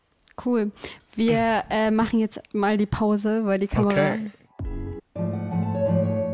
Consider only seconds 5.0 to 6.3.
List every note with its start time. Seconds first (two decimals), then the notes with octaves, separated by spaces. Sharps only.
5.15 G#2 F3 A3 D5
5.33 F#5
5.51 G#2 F3 A3 F#5
5.62 A5
5.75 C#5
5.85 G#2 F3 A3 D5
6.04 C#5